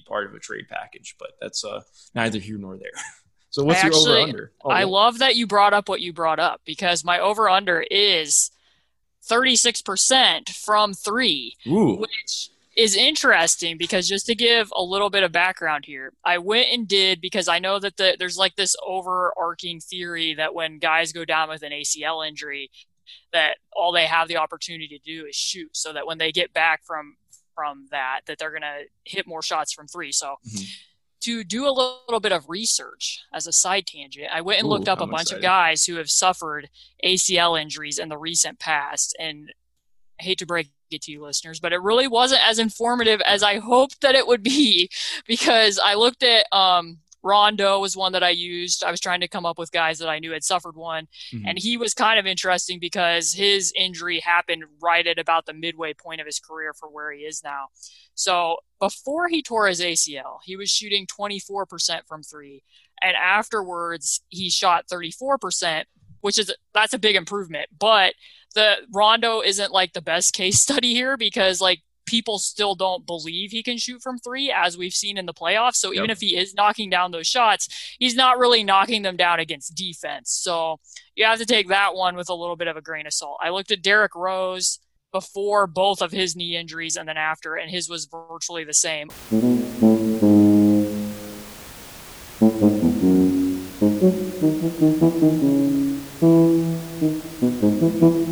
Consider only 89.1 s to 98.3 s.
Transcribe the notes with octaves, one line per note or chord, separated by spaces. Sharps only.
A2
B2
A2
G#2
A2
G#2
E2
F#2
G#2
F#3
D#3
E3
D#3
E3
D#3
C#3
E3
D#3
B2
G#2
E3
E3